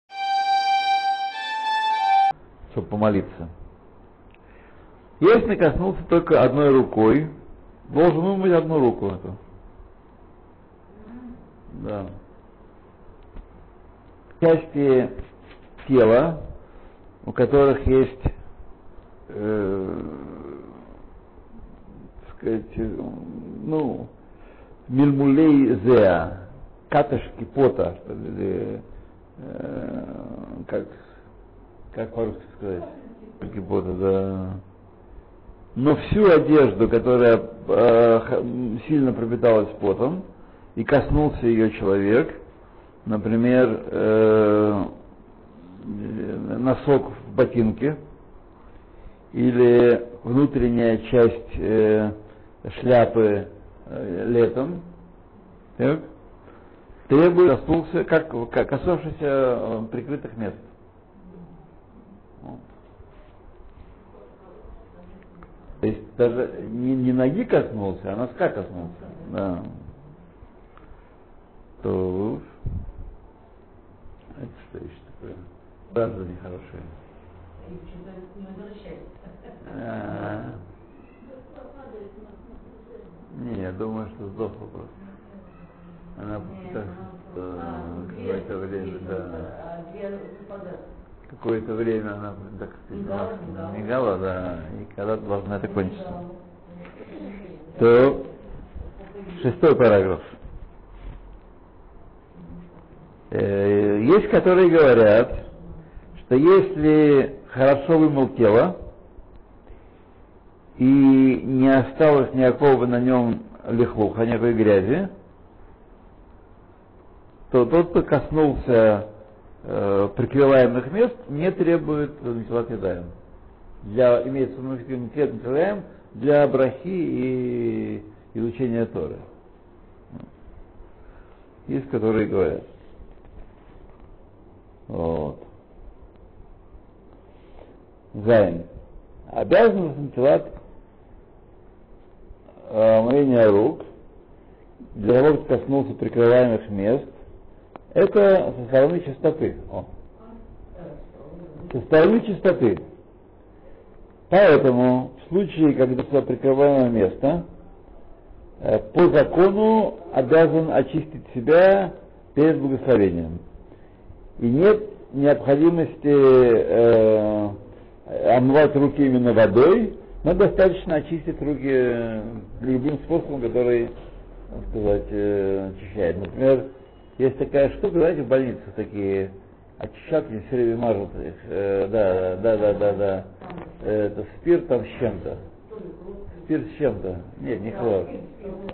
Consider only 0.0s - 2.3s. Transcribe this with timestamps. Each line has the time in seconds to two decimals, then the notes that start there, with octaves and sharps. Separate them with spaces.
0.15 G5
1.33 A5
1.63 A5
1.93 G5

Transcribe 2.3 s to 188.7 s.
чтобы помолиться. Если коснулся только одной рукой, должен умыть одну руку эту. Да. Части тела, у которых есть, э, сказать, ну, мильмулей зеа, катышки пота, или, э, как, как по-русски сказать, катышки пота, да. Но всю одежду, которая э, сильно пропиталась потом, и коснулся ее человек, например, э, носок в ботинке, или внутренняя часть э, шляпы э, летом, так, требует коснулся, как, как касавшийся э, прикрытых мест. То есть даже не, не ноги коснулся, а носка коснулся. Да. То что еще такое? Правда нехорошее. А, не, я думаю, что сдохла просто. Она так, какое-то время, да какое-то время она так сказать, мигала, да, и когда должна это кончиться. То шестой параграф. Э, есть, которые говорят, что если хорошо вымыл тело, и не осталось никакого на нем лихлуха, никакой грязи, то тот, кто коснулся э, прикрываемых мест не требует Ядаем. Для, имеется в виду Ядаем для брахи и изучения Торы. Есть, которые говорят. Вот. Зайн. Обязанность Митват э, рук для того, кто коснулся прикрываемых мест, это со стороны чистоты. О. Со стороны чистоты. Поэтому в случае, когда прикрываемое место, э, по закону обязан очистить себя перед благословением. И нет необходимости э, омывать руки именно водой, но достаточно очистить руки э, любым способом, который, так сказать, э, очищает. Например, есть такая штука, знаете, в больницах такие очищатели все время мажут их. Э, да, да, да, да, да. Это спирт там с чем-то. Спирт с чем-то. Нет, не хлор.